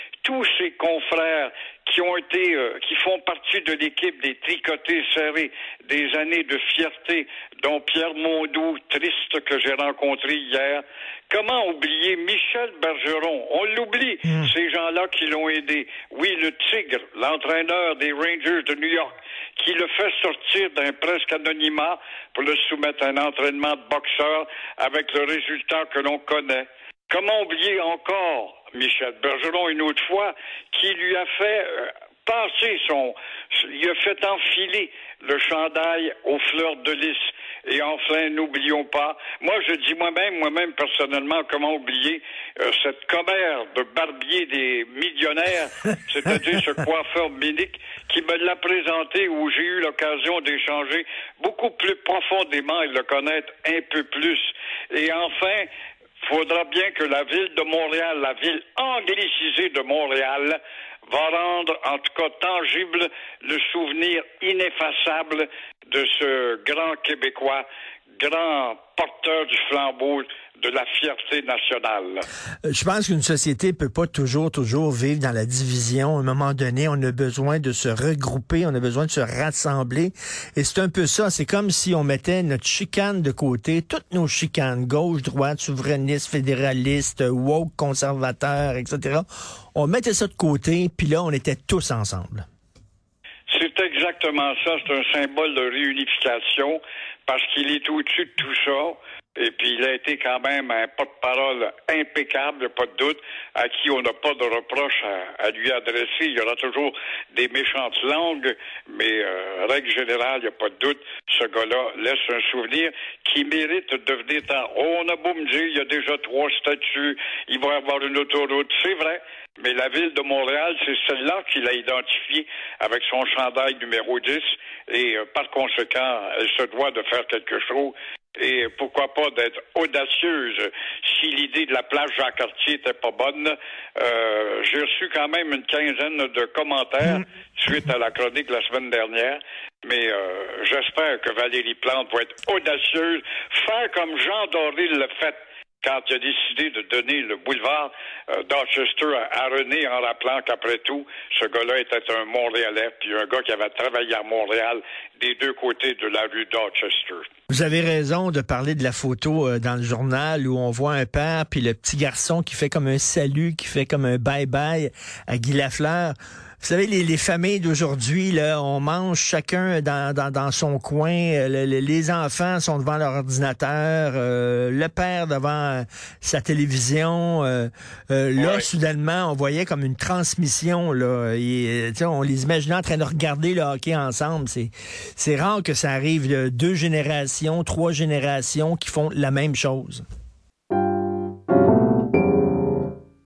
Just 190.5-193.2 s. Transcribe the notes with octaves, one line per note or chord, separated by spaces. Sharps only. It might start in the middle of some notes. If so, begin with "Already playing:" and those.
G2 F4 G5
G2 C3 F3 C#4 F4 F#4
C2 A#2 A3 B3 F#4
F#1 E2 C#3 G3 D7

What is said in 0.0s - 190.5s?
tous ces confrères qui ont été, euh, qui font partie de l'équipe des tricotés serrés, des années de fierté, dont Pierre Mondou, triste que j'ai rencontré hier. Comment oublier Michel Bergeron? On l'oublie, ces gens-là qui l'ont aidé. Oui, le Tigre, l'entraîneur des Rangers de New York, qui le fait sortir d'un presque anonymat pour le soumettre à un entraînement de boxeur avec le résultat que l'on connaît. Comment oublier encore Michel Bergeron une autre fois qui lui a fait euh, passer son, il a fait enfiler le chandail aux fleurs de lys. Et enfin, n'oublions pas, moi je dis moi-même, moi-même personnellement, comment oublier euh, cette commère de barbier des millionnaires, c'est-à-dire ce coiffeur minique qui me l'a présenté où j'ai eu l'occasion d'échanger beaucoup plus profondément et de le connaître un peu plus. Et enfin, faudra bien que la ville de Montréal, la ville anglicisée de Montréal, va rendre en tout cas tangible le souvenir ineffaçable de ce grand Québécois, grand porteur du flambeau de la fierté nationale. Euh, Je pense qu'une société peut pas toujours, toujours vivre dans la division. À un moment donné, on a besoin de se regrouper, on a besoin de se rassembler. Et c'est un peu ça. C'est comme si on mettait notre chicane de côté, toutes nos chicanes, gauche, droite, souverainiste, fédéraliste, woke, conservateur, etc. On mettait ça de côté, puis là, on était tous ensemble. C'est exactement ça. C'est un symbole de réunification parce qu'il est au-dessus de tout ça. Et puis, il a été quand même un porte-parole impeccable, pas de doute, à qui on n'a pas de reproche à, à lui adresser. Il y aura toujours des méchantes langues, mais euh, règle générale, il n'y a pas de doute, ce gars-là laisse un souvenir qui mérite de devenir tant. Oh, on a beau me dire, il y a déjà trois statues, il va y avoir une autoroute, c'est vrai, mais la ville de Montréal, c'est celle-là qu'il a identifiée avec son chandail numéro 10, et euh, par conséquent, elle se doit de faire quelque chose. Et pourquoi pas d'être audacieuse si l'idée de la plage Jacques-Cartier était pas bonne. Euh, J'ai reçu quand même une quinzaine de commentaires suite à la chronique la semaine dernière, mais euh, j'espère que Valérie Plante va être audacieuse, faire comme Jean Doré le fait quand il a décidé de donner le boulevard euh, Dorchester à, à René en rappelant qu'après tout, ce gars-là était un Montréalais, puis un gars qui avait travaillé à Montréal des deux côtés de la rue Dorchester. Vous avez raison de parler de la photo euh, dans le journal où on voit un père puis le petit garçon qui fait comme un salut, qui fait comme un bye-bye à Guy Lafleur. Vous savez, les, les familles d'aujourd'hui, on mange chacun dans, dans, son coin. Euh, le- le- les enfants sont devant leur ordinateur, euh, le père devant euh, sa télévision. euh, euh, Là, soudainement, on voyait comme une transmission. Là, et, on les imaginait en train de regarder le hockey ensemble. C'est c'est rare que ça arrive. là, deux générations, trois générations qui font la même chose.